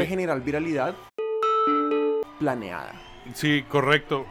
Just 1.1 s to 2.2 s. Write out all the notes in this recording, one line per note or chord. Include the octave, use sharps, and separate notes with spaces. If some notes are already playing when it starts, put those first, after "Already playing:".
A4
A4 E6
D4
A4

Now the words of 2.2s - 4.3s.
planeada. Sí, correcto.